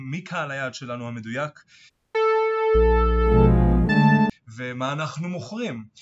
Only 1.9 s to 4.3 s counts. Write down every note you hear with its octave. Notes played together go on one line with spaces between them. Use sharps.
A4
A#1
B2 F3 G#3
D3 G#3 A3 A5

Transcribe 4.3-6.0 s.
ומה אנחנו מוכרים,